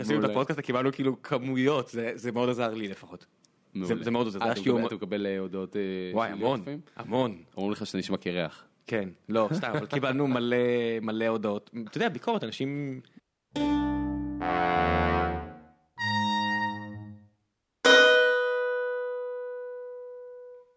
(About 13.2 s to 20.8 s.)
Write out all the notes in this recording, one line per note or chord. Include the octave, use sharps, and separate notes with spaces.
C2 D4
F2 F#5
D#2
G#2 A#5
B4 D#5